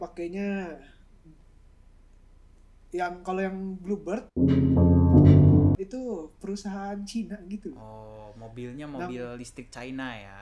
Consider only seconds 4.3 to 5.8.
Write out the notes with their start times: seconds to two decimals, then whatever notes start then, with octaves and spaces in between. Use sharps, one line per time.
4.36 F1 F2 C#3
4.75 F1 F2 C#3
5.13 G1 F#2 D3
5.52 D3